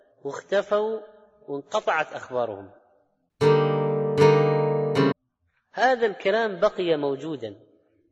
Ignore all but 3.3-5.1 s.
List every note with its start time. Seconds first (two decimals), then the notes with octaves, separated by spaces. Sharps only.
3.41 D3 G3 A#3 D#4
4.18 D3 G3 A#3 D#4
4.95 C#3 E3 G3 C4